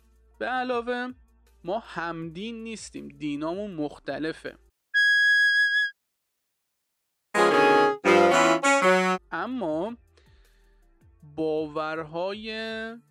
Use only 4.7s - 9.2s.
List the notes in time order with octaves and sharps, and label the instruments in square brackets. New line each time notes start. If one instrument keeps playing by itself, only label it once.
[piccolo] G#6
[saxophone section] F3 G#3 B3 C#4 F4 G#4
B2 D3 D#3 C#4 G#4
G2 F3
E3 B3 C#4 E4 F4
C#4
F#3